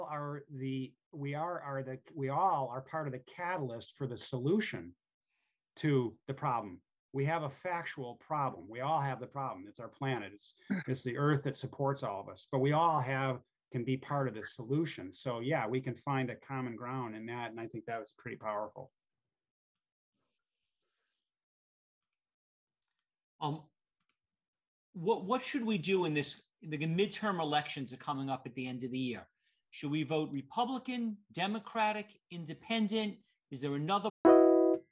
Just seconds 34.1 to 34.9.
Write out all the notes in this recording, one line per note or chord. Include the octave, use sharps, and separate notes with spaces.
E4 F#4 B4 D#5